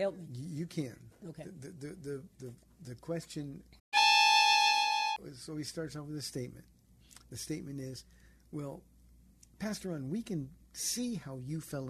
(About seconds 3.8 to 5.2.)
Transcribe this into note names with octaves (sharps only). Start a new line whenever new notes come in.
G#5 A5